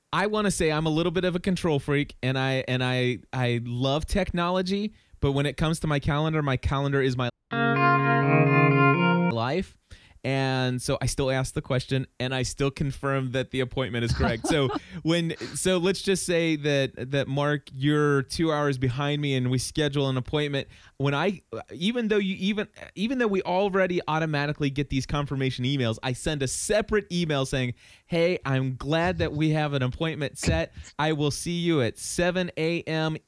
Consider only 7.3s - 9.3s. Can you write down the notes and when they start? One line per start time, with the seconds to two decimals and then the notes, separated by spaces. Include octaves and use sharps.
7.53 C#3 A#3
7.76 F4
7.99 A#3
8.23 D#3
8.46 F4
8.71 F4
8.94 F3 A#4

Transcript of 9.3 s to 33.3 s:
life. And so I still ask the question, and I still confirm that the appointment is correct. so when, so let's just say that that Marc, you're two hours behind me, and we schedule an appointment. When I, even though you even even though we already automatically get these confirmation emails, I send a separate email saying, "Hey, I'm glad that we have an appointment set. I will see you at 7 a.m.